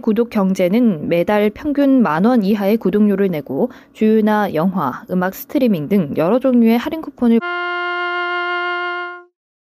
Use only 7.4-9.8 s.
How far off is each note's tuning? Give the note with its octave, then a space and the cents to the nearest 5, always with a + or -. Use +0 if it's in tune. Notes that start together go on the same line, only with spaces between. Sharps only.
F4 +20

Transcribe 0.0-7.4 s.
구독 경제는 매달 평균 만원 이하의 구독료를 내고 주유나 영화, 음악 스트리밍 등 여러 종류의 할인 쿠폰을